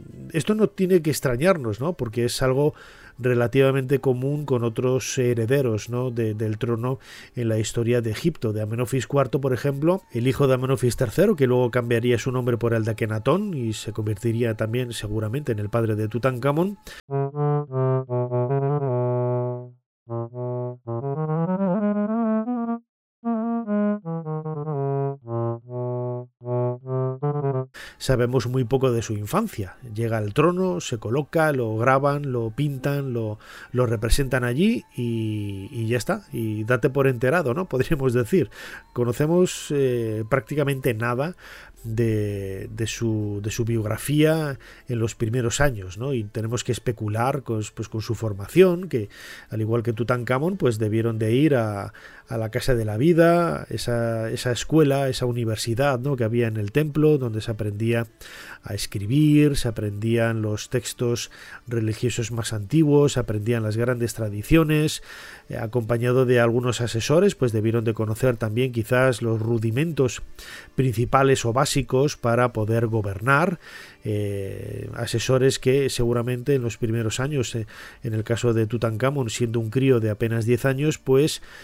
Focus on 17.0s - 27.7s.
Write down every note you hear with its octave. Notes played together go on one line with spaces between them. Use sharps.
C#3
D3
C3
B2
B2
C#3
C#3
D3
C#3
B2
A#2
B2
A#2
C#3
D#3
D#3
E3
F#3
G3
F3
A3
G#3
G#3
A3
A#3
A3
B3
A#3
A#3
A#3
A3
A#3
G#3
E3
D#3
D#3
D3
D#3
C#3
A#2
B2
B2
C3
D3
D3
C#3
C3